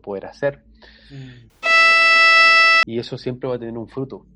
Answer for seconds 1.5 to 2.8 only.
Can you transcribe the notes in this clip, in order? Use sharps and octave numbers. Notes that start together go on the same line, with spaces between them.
E5